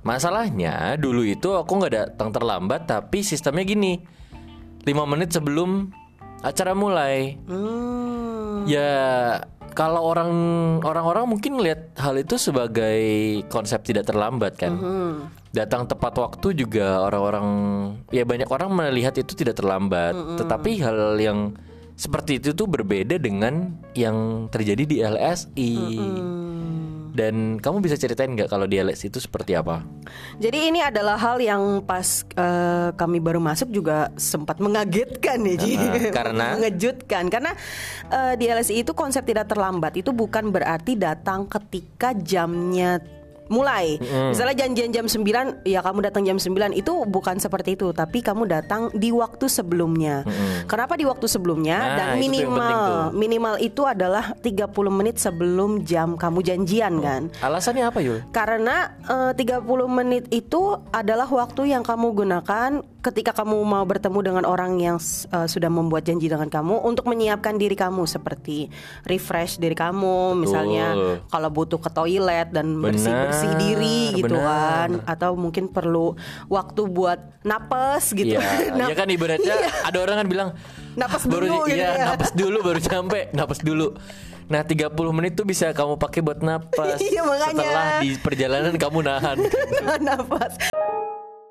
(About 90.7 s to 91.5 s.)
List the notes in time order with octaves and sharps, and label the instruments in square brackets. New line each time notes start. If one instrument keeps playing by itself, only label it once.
[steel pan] D#5
G#5
A4